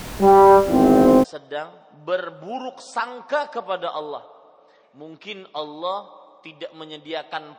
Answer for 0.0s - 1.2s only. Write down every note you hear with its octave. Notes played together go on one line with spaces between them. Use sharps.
G3
G#1 E2 C4